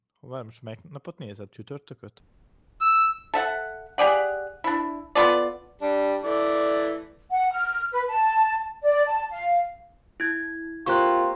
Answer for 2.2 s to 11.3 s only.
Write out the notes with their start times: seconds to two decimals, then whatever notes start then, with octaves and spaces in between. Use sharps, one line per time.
2.81 E6
3.34 A4 E5 F#5
3.98 G4 G#4 D5 F#5
4.64 D4 E4
5.15 B3 F4 A4 D5
5.81 G3 D4
6.24 E3 A3 D5
7.30 F#5
7.51 F6
7.92 B4
8.09 A5
8.82 D5
9.06 A5
9.30 F5
10.20 E4 G#6
10.86 A#3 C4 F4 G4 C#6 F#6